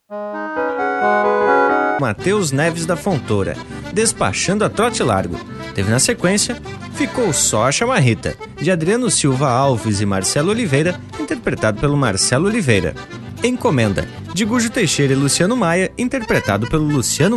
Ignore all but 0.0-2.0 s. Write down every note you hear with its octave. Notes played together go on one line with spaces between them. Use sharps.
G#3
D#4
C#4 B4
G#4 F#5
G#3 F#4
G#4 B4
G#4
C#4 F#4
D#4 F#5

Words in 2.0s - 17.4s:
Matheus Neves da Fontoura, Despachando a Trote Largo. Teve na sequência Ficou Só a Chamarrita, de Adriano Silva Alves e Marcelo Oliveira, interpretado pelo Marcelo Oliveira. Encomenda, de Gujo Teixeira e Luciano Maia, interpretado pelo Luciano